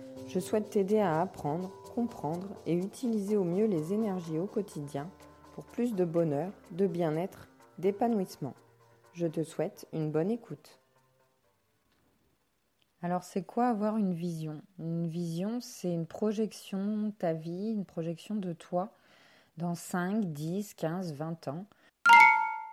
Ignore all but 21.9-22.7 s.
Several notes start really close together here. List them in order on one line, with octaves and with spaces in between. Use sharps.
F6 A#5 C7 A5 C#7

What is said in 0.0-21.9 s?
je souhaite t'aider à apprendre, comprendre et utiliser au mieux les énergies au quotidien pour plus de bonheur, de bien-être, d'épanouissement. Je te souhaite une bonne écoute. Alors c'est quoi avoir une vision? Une vision, c'est une projection de ta vie, une projection de toi dans 5, 10, 15, 20 ans,